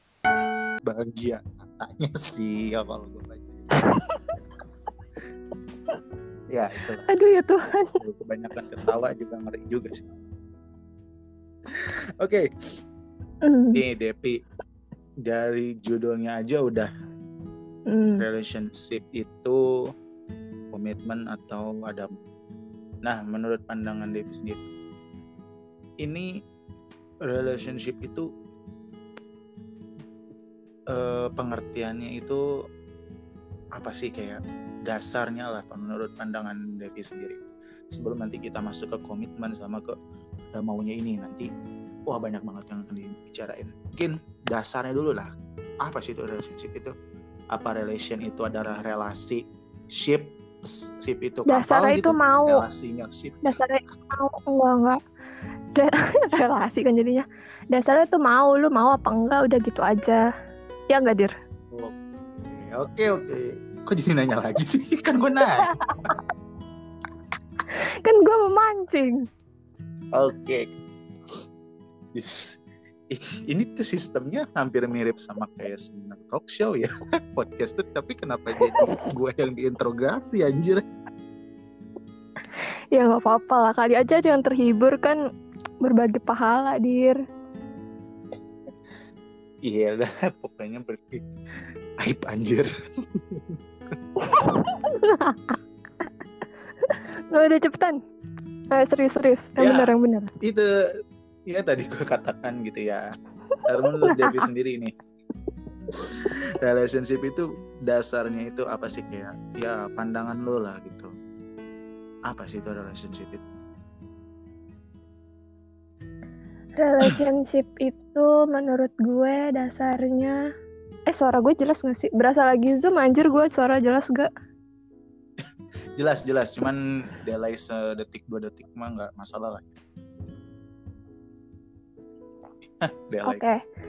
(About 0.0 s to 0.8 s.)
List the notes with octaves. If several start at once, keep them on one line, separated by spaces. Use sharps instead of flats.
A3 F#5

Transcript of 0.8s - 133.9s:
bahagia. Katanya sih ya kalau gue baca. Ya itu Aduh ya Tuhan. kebanyakan ketawa juga ngeri juga sih. Oke. Hmm. nih Depi. Dari judulnya aja udah. Hmm. relationship itu komitmen atau ada nah menurut pandangan Devi sendiri. Ini relationship itu eh, pengertiannya itu apa sih kayak dasarnya lah menurut pandangan Devi sendiri sebelum nanti kita masuk ke komitmen sama ke ada maunya ini nanti wah banyak banget yang akan dibicarain mungkin dasarnya dulu lah apa sih itu relationship itu apa relation itu adalah relasi ship ship itu Dasarnya gitu itu mau. relasinya ship Dasarnya itu mau enggak enggak. Relasi kan jadinya. Dasarnya itu mau lu mau apa enggak udah gitu aja. Ya enggak dir? oke oke kok jadi nanya lagi sih kan gue nanya Kan gue memancing. Oke. Is- i- Ini tuh sistemnya hampir mirip sama kayak seminar talk show ya podcast tuh tapi kenapa jadi gue yang diinterogasi anjir Ya nggak apa-apa lah kali aja ada yang terhibur kan berbagi pahala dir. Iya dah pokoknya berarti aib anjir Nggak udah cepetan. Eh, serius serius. Yang Ya. benar yang benar. itu ya tadi gue katakan gitu ya Karena menurut Devi sendiri nih relationship itu dasarnya itu apa sih kayak ya pandangan lo lah gitu apa sih itu relationship itu Relationship itu menurut gue dasarnya Eh suara gue jelas gak sih? Berasa lagi zoom anjir gue suara jelas gak? jelas jelas cuman delay sedetik dua detik mah nggak masalah lah Oke,